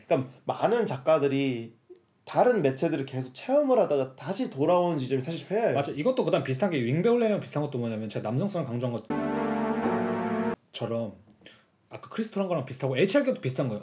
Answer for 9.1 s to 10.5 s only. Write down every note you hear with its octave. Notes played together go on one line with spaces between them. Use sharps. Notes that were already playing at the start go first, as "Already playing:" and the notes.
Already playing: D#2 D3 G3 A3 B3 D4
A#3
A#1 A2 F#3 A#3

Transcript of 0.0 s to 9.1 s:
그러니까 많은 작가들이 다른 매체들을 계속 체험을 하다가 다시 돌아오는 지점이 사실 회화예요. 맞아. 이것도 그다음 비슷한 게 윙배울레랑 비슷한 것도 뭐냐면 제가 남성성을 강조한